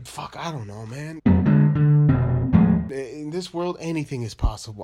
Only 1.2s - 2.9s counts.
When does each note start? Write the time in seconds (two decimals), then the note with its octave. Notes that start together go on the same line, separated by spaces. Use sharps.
1.26 F2 F#3 G3 B3
1.46 D3 G#3
1.75 D3
2.09 F1 B2 C4
2.53 D#2 A2 F3 G#3